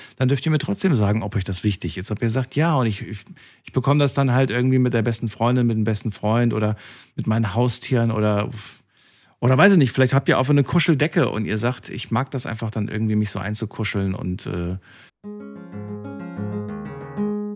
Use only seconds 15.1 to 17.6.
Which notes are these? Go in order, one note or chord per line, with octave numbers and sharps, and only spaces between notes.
G#3
C#4
F3
G#2
G#3
C#4
F3
G#2
G#3
D#2
C#3
D#2
G#3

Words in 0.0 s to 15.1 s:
dann dürft ihr mir trotzdem sagen, ob euch das wichtig ist. Ob ihr sagt, ja, und ich, ich, ich bekomme das dann halt irgendwie mit der besten Freundin, mit dem besten Freund oder mit meinen Haustieren oder oder weiß ich nicht, vielleicht habt ihr auch eine Kuscheldecke und ihr sagt, ich mag das einfach dann irgendwie mich so einzukuscheln und äh,